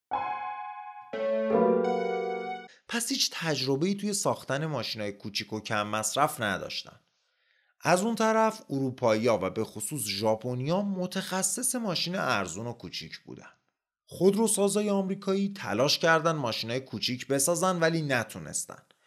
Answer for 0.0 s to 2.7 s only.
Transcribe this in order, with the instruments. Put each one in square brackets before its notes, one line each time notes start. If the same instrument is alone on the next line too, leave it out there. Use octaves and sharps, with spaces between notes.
[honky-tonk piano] F#5 G#5 C6
[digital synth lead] A3 [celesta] C#5
[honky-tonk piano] F#3 A#3 G4 [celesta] A4 B4 B5
[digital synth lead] F#5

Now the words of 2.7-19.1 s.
پس هیچ تجربه‌ای توی ساختن ماشینای کوچیک و کم مصرف نداشتن. از اون طرف اروپایی‌ها و به خصوص ژاپنیا متخصص ماشین ارزون و کوچیک بودن. خودروسازای آمریکایی تلاش کردن ماشینای کوچیک بسازن ولی نتونستن.